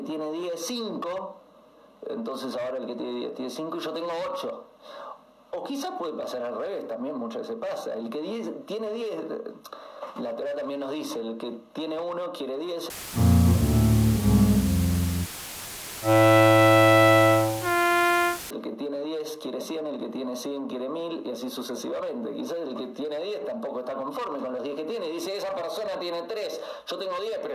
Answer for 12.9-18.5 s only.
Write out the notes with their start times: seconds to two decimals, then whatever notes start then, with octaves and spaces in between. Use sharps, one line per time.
13.14 F2 A#2
13.58 D2 A2
14.20 C2 G#2
14.61 F2
16.04 A2 E5
17.64 F4